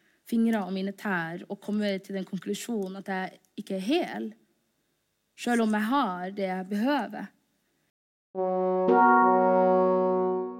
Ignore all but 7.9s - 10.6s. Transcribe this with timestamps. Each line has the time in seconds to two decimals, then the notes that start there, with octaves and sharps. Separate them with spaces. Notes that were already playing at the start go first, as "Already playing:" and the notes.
8.36 F#3
8.88 B3 F#4 A#4
9.23 F#3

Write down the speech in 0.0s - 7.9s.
fingre og mine tær og kommer til den konklusjonen at jeg ikke er hel, sjøl om jeg har det jeg behøver